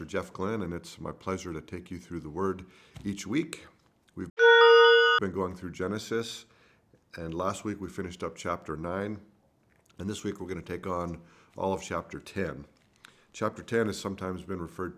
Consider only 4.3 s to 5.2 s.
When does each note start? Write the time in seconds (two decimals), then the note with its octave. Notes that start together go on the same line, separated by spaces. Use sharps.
4.39 A#4 F#6
4.61 D#6
4.84 F#7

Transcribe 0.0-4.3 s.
Jeff Glenn, and it's my pleasure to take you through the Word each week. We've